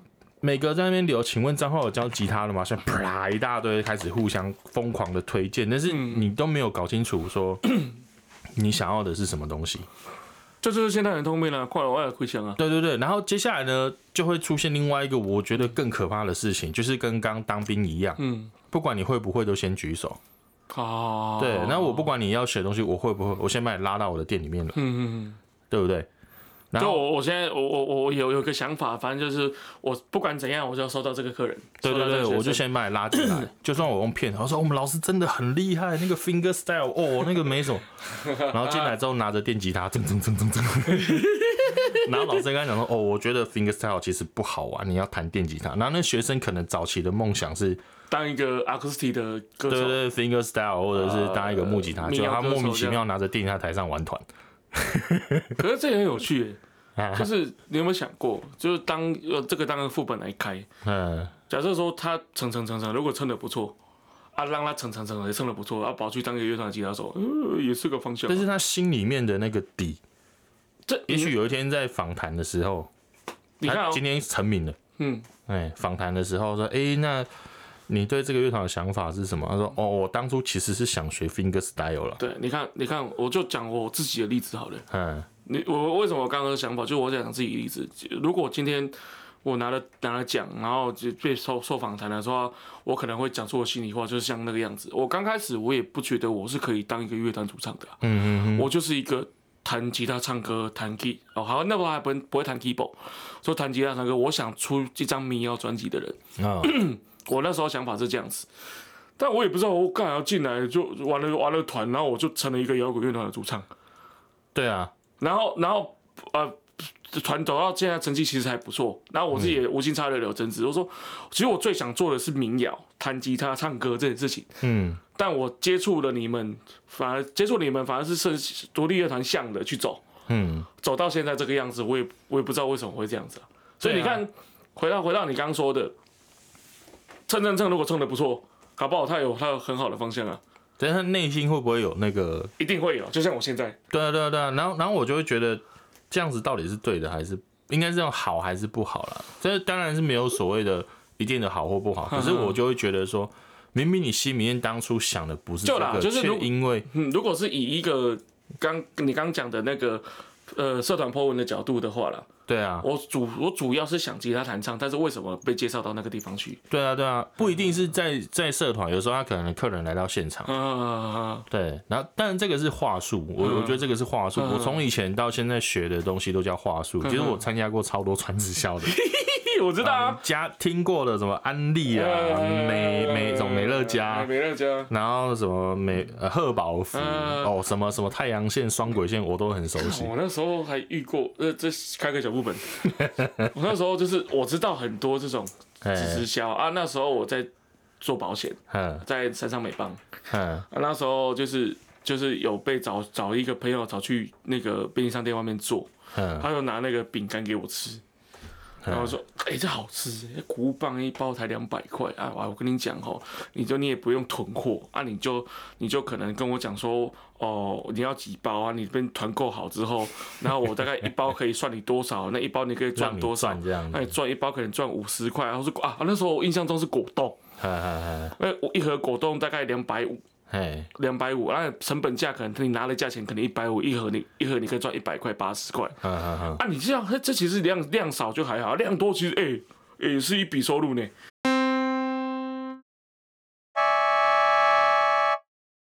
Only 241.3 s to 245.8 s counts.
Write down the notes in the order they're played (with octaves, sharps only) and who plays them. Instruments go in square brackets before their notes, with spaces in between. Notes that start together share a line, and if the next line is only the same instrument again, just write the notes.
[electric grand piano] C4
[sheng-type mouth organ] D5 E5 G#5 C#6